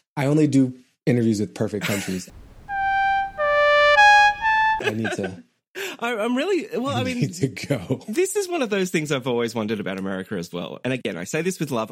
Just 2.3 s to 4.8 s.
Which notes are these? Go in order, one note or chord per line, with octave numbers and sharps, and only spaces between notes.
G5
D5
G#5
A5